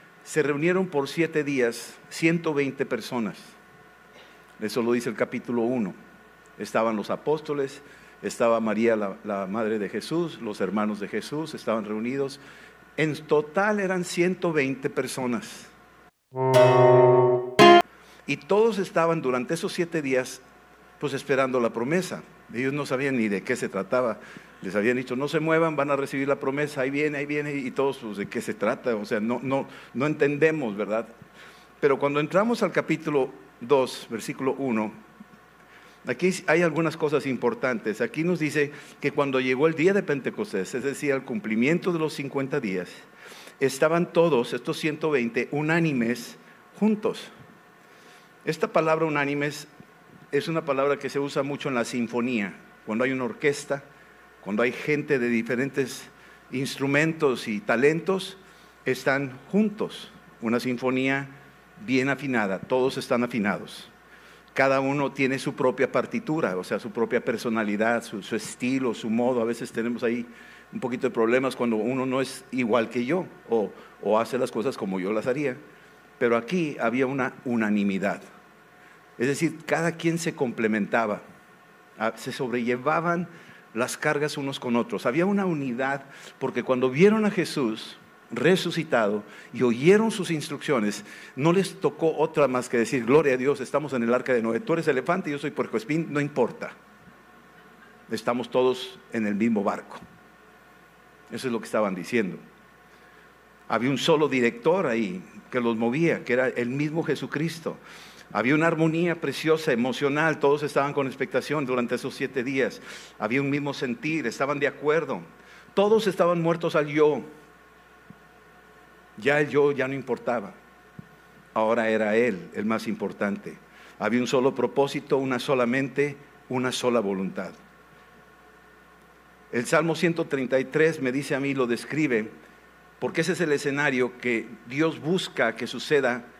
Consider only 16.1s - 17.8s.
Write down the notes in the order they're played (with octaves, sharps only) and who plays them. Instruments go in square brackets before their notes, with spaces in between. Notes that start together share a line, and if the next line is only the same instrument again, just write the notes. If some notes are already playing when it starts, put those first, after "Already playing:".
[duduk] C3
[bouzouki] B2 F#4 D#5
[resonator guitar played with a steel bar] G#3 F4